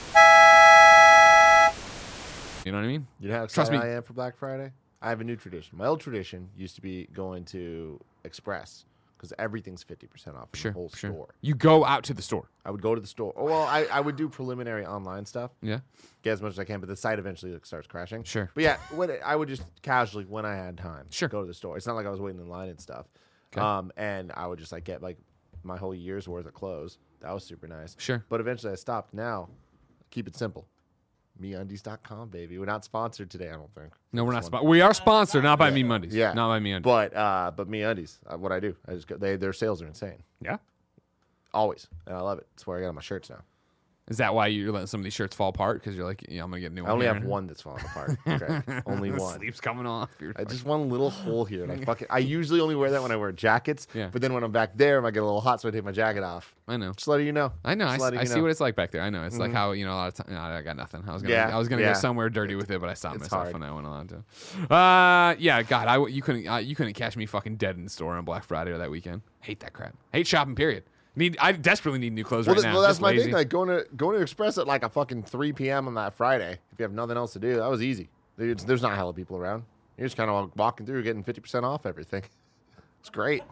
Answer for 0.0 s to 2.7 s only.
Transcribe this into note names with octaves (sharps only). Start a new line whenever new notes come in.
E5 G#5